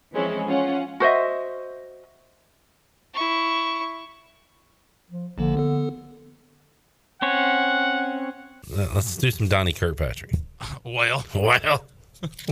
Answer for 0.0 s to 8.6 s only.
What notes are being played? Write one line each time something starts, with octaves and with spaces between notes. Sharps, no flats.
E3 F3 G#3 C4 C#4 E4
C#4 F4 F#5
F#4 C5 D#5 E5
E4 C#6
F3
A1 D3 F3 A#3
B3 A4
C4 C#4 C#5 F#5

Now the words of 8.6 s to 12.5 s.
Uh, let's do some Donnie Kirkpatrick. Well, Well,